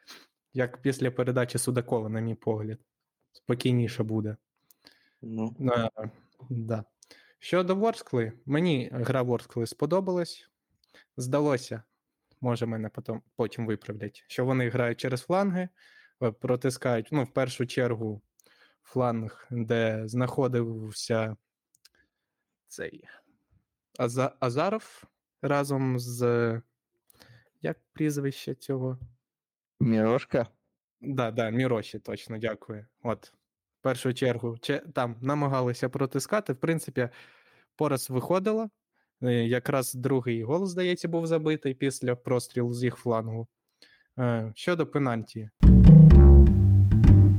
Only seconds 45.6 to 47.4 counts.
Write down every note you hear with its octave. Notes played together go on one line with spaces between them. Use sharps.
B1 A#2
D#3 F#3
C#2 G3
G2
A2
F1 G2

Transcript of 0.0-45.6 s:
як після передачі Судакова, на мій погляд. Спокійніше буде. Ну, Е, да. Щодо Ворскли, мені гра Ворскли сподобалась. Здалося, може, мене потім, потім виправлять, що вони грають через фланги, е, протискають, ну, в першу чергу, фланг, де знаходився цей Аза, Азаров разом з. Як прізвище цього? Мірошка? Да, да, Міроші, точно, дякую. От, першу чергу, че, там намагалися протискати. В принципі, пораз виходила. Е, Якраз другий гол, здається, був забитий після прострілу з їх флангу. Е, Щодо пенальті.